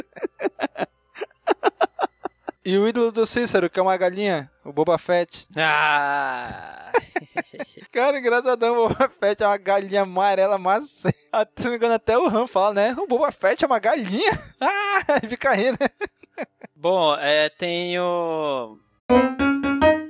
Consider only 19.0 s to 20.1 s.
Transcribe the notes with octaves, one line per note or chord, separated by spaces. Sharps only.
B3
C4
C#4
C#4
D#4